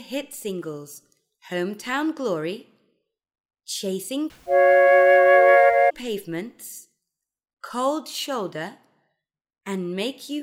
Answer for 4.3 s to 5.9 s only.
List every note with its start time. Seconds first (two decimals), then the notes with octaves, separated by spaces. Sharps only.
4.47 F#4 C#5 F5
4.90 F#4
5.31 A#4
5.73 C#5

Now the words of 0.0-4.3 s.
hit singles Hometown Glory, Chasing